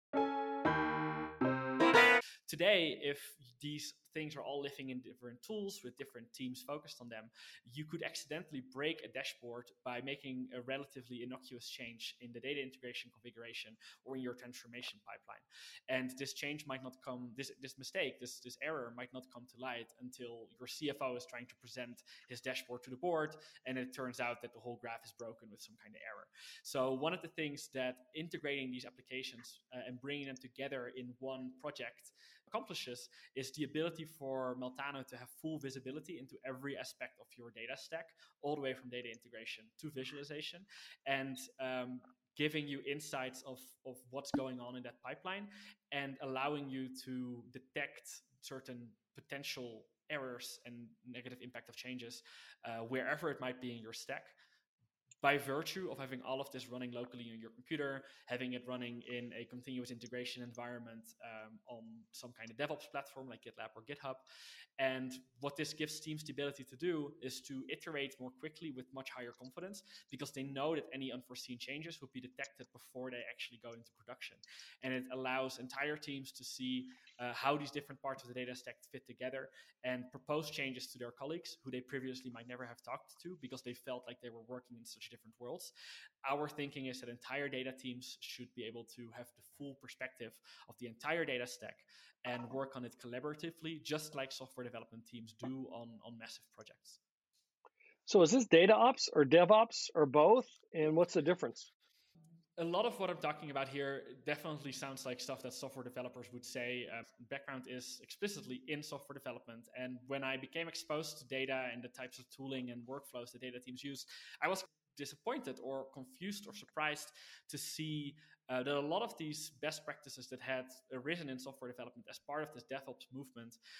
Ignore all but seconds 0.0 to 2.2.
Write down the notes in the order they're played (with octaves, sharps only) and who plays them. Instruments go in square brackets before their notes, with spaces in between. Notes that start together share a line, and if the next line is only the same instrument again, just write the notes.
[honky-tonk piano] C#4 A4 G#5
D#2 B5 G6
C3 C5
[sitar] A#3 C4 E4
[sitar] B3 A#4 [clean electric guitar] C#4 B4 [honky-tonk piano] F5 F#6